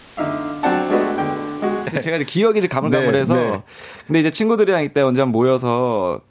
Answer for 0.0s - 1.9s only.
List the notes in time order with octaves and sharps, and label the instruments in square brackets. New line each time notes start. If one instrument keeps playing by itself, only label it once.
[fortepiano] D3 D#4 E5 F5
F#3 C4 D4 F#5 A5
G#3 A3 D4 F#4 B4 D#5
D3 G5
G#3 F#4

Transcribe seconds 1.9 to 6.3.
같아요. 제가 이제 기억이 이제 가물가물해서 네, 네. 근데 이제 친구들이랑 이때 언제 한번 모여서